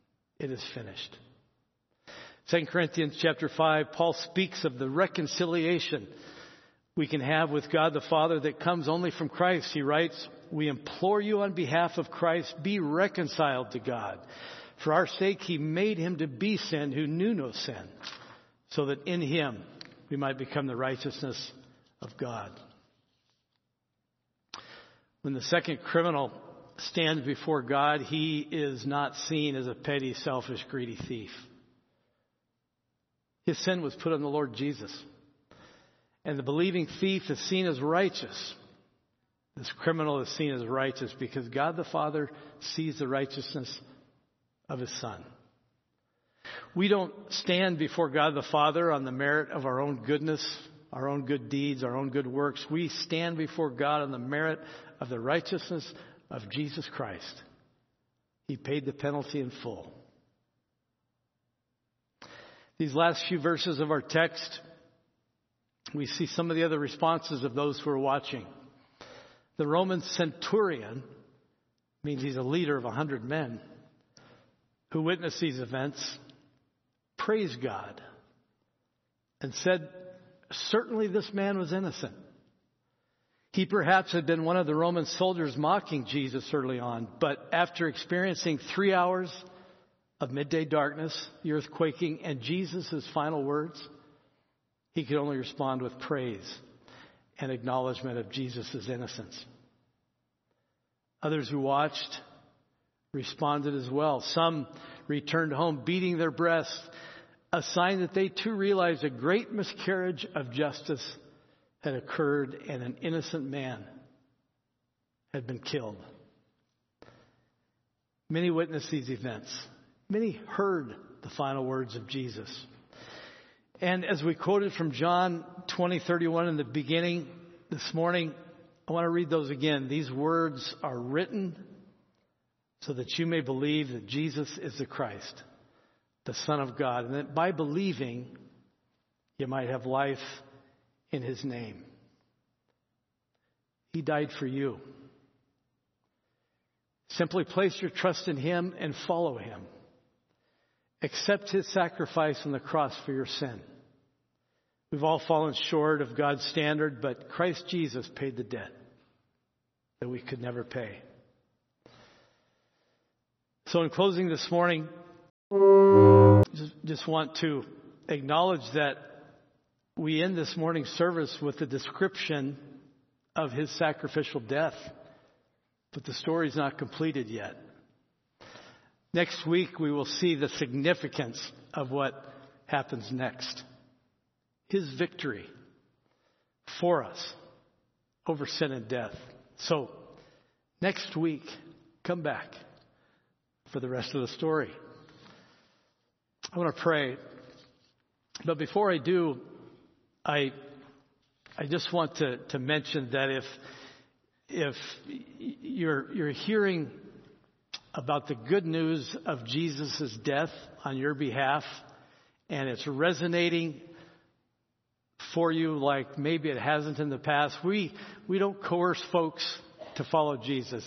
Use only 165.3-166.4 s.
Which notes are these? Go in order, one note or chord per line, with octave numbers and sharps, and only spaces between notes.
G3
G#2